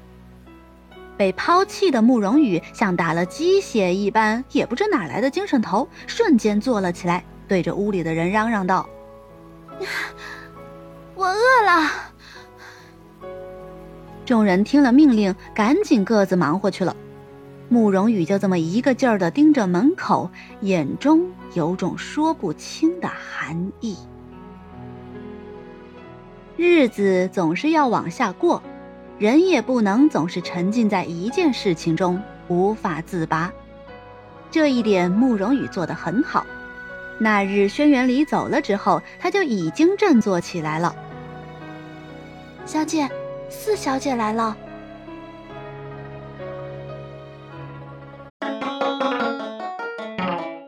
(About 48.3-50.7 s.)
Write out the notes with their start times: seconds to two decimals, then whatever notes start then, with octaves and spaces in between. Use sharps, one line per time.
48.42 A3 C#4
48.61 C4 C#4
48.81 B3 C#4
49.00 C4 C#4
49.11 B3
49.20 A#3 C#4
49.39 A3
49.60 F#4
49.79 A#4
49.98 A3
50.18 F#3 C#4
50.28 F3
50.38 E3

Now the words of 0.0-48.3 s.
被抛弃的慕容羽像打了鸡血一般，也不知哪来的精神头，瞬间坐了起来，对着屋里的人嚷嚷道：“我饿了。”众人听了命令，赶紧各自忙活去了。慕容羽就这么一个劲儿的盯着门口，眼中有种说不清的寒意。日子总是要往下过，人也不能总是沉浸在一件事情中无法自拔。这一点慕容羽做得很好。那日轩辕离走了之后，他就已经振作起来了。小姐。四小姐来了。